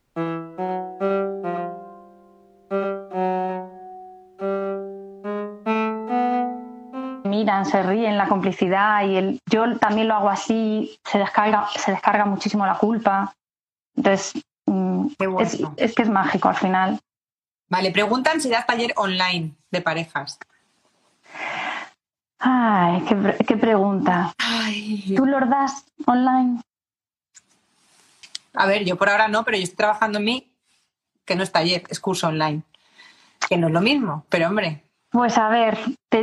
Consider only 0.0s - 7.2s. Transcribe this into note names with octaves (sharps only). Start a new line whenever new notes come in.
E3
F#3
G3
F3
G3
F#3
G3
G#3
A3
B3
C4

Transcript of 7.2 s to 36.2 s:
miran, se ríen, la complicidad y el yo también lo hago así, se descarga, se descarga muchísimo la culpa. Entonces, mm, es, que es mágico al final. Vale, preguntan si das taller online de parejas. Ay, qué, pregunta. ¿Tú lo das online? A ver, yo por ahora no, pero yo estoy trabajando en mí, que no es taller, es curso online que no es lo mismo, pero hombre. Pues a ver, te